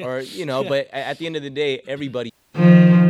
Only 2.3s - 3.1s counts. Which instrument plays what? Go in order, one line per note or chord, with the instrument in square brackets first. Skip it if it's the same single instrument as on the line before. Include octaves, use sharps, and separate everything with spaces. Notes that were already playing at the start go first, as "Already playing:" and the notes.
[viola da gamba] D#3 F3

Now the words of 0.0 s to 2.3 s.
or you know but at the end of the day everybody